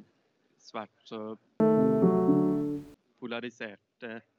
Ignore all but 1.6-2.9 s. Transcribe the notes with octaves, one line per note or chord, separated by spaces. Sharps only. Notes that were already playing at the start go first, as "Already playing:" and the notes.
Already playing: D#3 A3
C3
F#3
D3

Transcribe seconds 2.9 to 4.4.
polariserte